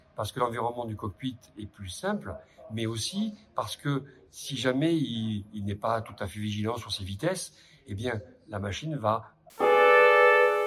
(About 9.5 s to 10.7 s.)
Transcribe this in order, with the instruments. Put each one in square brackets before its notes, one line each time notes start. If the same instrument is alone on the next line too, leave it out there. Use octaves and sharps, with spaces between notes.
[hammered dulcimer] G#4 G#5 [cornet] A4 [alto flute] B4 [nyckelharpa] D5